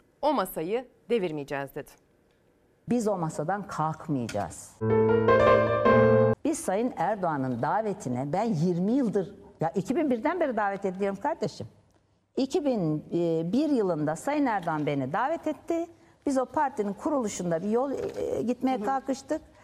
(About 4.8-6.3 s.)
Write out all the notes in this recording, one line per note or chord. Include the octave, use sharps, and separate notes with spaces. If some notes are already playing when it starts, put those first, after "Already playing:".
Already playing: A2 A3
A4
A#4
C5
D5
C5
D5
A#2 A3 C5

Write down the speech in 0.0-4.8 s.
o masayı devirmeyeceğiz dedi. Biz o masadan kalkmayacağız.